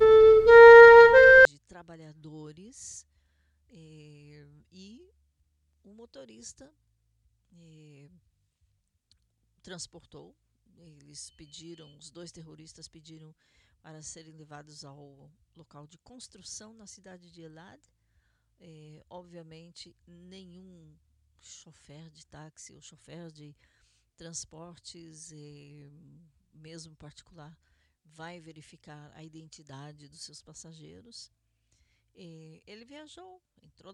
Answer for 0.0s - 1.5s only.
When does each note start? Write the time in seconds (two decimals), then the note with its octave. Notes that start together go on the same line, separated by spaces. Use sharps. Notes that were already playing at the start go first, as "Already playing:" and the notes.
Already playing: A4
0.46 A#4
1.13 C5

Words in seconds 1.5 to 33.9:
de trabalhadores e o motorista transportou. Eles pediram, os dois terroristas pediram para serem levados ao local de construção na cidade de Elad é, obviamente, nenhum chofer de táxi ou chofer de transportes, é, mesmo particular, vai verificar a identidade dos seus passageiros. Eh, ele viajou, entrou